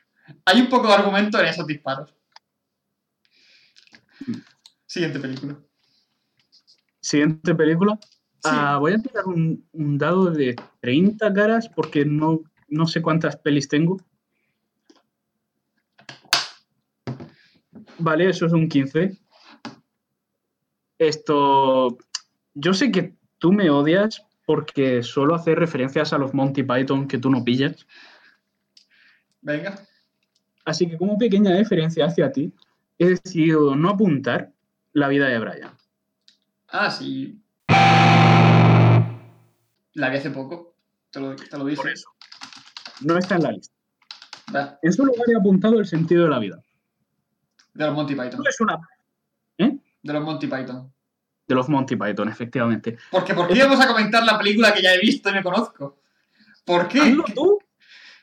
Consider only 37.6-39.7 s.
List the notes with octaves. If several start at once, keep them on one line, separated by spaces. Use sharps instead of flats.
A#2 E3 F4 A#4 G5